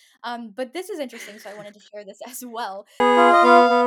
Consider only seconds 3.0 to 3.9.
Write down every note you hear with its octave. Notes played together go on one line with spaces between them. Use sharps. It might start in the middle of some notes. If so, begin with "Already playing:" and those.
Already playing: B3 G#4
F4
D#5
B3 F5
B3